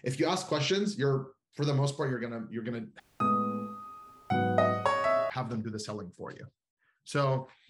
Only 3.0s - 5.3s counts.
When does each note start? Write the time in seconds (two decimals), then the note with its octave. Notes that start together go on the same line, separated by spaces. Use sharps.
3.20 A2 G#3 B3 D#6
4.30 G#2 F#3 B3 F#5
4.58 D#5
4.86 C#5
5.04 E5